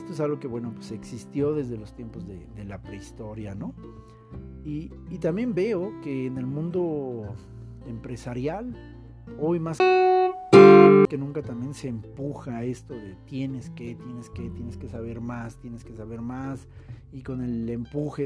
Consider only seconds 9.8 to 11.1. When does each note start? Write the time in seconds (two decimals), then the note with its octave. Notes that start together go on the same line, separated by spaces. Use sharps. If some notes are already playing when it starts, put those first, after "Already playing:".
Already playing: F#4
10.53 D3 G3 F4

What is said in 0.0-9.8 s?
esto es algo que, bueno, pues existió desde los tiempos de, la prehistoria, ¿no? Y, también veo que en el mundo empresarial, hoy más